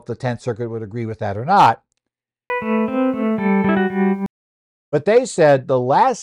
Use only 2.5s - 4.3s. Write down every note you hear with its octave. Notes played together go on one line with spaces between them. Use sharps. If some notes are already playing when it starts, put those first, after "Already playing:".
Already playing: B4
A3
C4
A3
G3 A4
G3 E4
F#4
G3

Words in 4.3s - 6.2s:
But they said the last